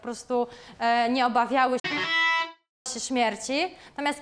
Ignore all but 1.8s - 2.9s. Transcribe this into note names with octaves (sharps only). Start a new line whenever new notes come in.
F#4
D4
F#3
E4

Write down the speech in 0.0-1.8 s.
prostu e, nie obawiały